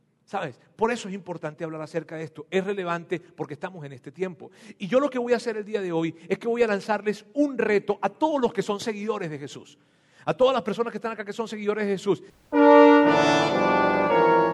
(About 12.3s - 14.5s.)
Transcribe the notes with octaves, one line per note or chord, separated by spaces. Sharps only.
D4 A#4
F#2 A#2 D3 E3 B3 D4
E2 B2 F3 G3 D4
G#1 E3 F3 A#4 C#5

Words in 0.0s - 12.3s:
¿Sabes? Por eso es importante hablar acerca de esto. Es relevante porque estamos en este tiempo. Y yo lo que voy a hacer el día de hoy es que voy a lanzarles un reto a todos los que son seguidores de Jesús. A todas las personas que están acá que son seguidores de Jesús.